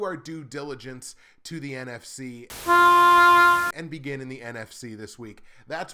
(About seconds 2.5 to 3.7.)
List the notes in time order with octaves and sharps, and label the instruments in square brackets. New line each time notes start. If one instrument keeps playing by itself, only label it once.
[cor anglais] F4